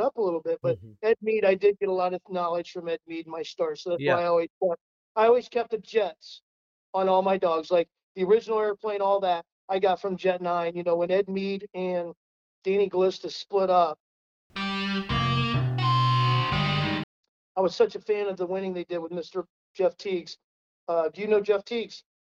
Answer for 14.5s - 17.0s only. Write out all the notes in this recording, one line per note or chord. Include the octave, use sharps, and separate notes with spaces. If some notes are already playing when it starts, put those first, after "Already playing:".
G3
F1 F2 A#3
B2 D4
F#4 C5
G1 G3 G#3
D#3